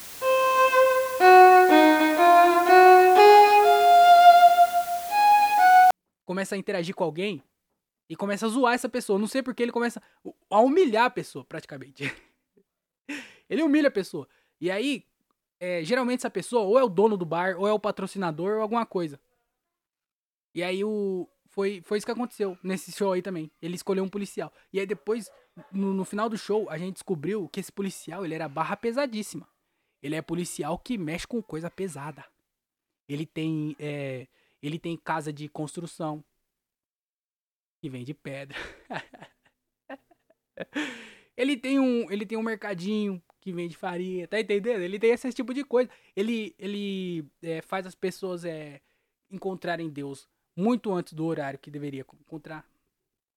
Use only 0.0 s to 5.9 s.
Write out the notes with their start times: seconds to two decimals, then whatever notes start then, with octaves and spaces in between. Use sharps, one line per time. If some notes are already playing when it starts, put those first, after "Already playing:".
0.23 C5
1.21 F#4
1.70 D#4
2.18 F4
2.67 F#4
3.16 G#4
3.64 F5
5.11 G#5
5.59 F#5